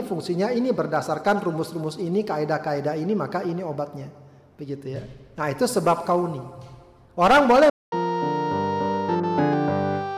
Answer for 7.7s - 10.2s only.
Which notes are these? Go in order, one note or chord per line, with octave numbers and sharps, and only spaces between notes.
F3 A#4
D3
G2
G2
F3 A4
A4
D3 G#4
G4
G2